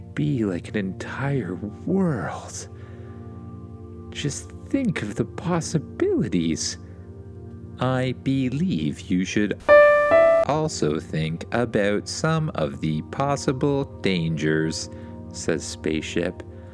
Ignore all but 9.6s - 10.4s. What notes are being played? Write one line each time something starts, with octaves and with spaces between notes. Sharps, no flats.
D5
E5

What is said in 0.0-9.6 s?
be like an entire world. Just think of the possibilities. I believe you should